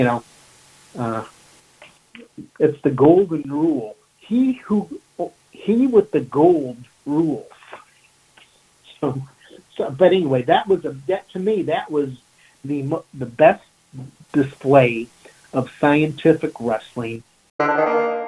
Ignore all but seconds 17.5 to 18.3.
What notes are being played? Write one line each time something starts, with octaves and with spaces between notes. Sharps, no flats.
D3
D4
D#3
A#3